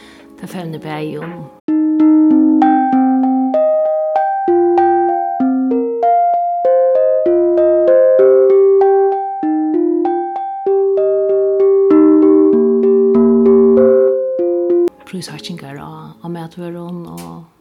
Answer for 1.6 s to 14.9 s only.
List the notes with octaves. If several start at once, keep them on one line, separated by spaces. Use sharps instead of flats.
D#4
D#4
C4
G5
C4
G5
D#5
G5
G5
F4
G5
F5
C4
A#4
F5
F5
C5
D#5
F4
D#5
C5
G4
G4
G5
G5
D#4
F4
G5
G5
G4
D#5
G4
G4
D#4
G4
A#3
G4
A#3
G4
C5
C5
F4
F4